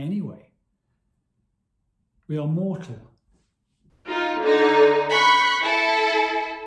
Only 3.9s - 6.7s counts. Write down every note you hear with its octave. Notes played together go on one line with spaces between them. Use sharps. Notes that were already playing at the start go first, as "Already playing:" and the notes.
D#4 F4
D3 D#4
B5 C#6 F#6 G6
E4 A4